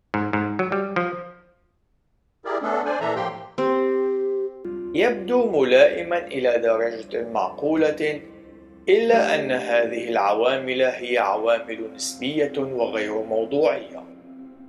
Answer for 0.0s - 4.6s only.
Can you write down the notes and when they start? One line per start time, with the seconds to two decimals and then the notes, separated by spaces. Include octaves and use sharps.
0.14 G#2
0.33 G#2
0.59 F#3
0.72 G3
0.96 F3
2.45 E4 G4 G#4 A#4 D5
2.62 A3 B3 C#4 D4 A4
2.85 D4 C5 D5 G#5
3.00 A#2 E3 D4 A4 E5 A#5
3.16 A2 F3 A#3 G4 G5 C6
3.58 C4 G4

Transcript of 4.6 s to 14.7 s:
يبدو ملائما إلى درجة معقولة إلا أن هذه العوامل هي عوامل نسبية وغير موضوعية